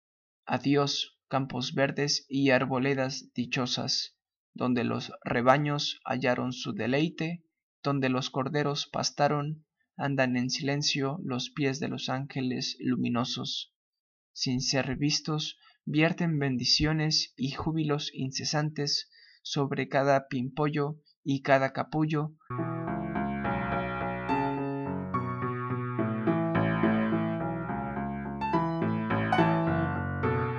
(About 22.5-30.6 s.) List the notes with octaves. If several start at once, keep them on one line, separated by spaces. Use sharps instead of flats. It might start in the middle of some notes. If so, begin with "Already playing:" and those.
Already playing: B2 C#6
E3
C#2
C#2
B1
B1
B1
C#3 A5
C#3
F#2
B2 C#6
B2
B2
A2
E3
A1
A2
E3
B1
C#2
C#2
C#2
A5
E3 B5
A2
A1
F#5
E3 A5
F#1
F#1
B2 A4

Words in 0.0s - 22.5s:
Adiós, campos verdes y arboledas dichosas, donde los rebaños hallaron su deleite, donde los corderos pastaron, andan en silencio los pies de los ángeles luminosos. Sin ser vistos, vierten bendiciones y júbilos incesantes sobre cada pimpollo y cada capullo